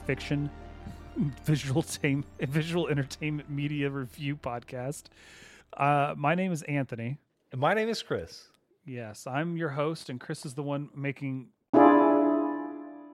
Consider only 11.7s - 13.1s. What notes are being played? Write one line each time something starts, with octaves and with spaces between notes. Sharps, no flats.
D4 E4 F4 G#4 D5